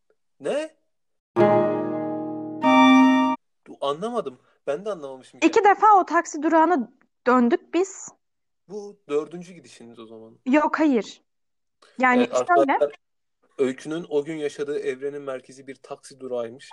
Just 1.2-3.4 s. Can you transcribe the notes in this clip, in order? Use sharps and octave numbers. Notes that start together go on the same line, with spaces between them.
A#2 D#3 G#3
C4 D#4 A#5 D6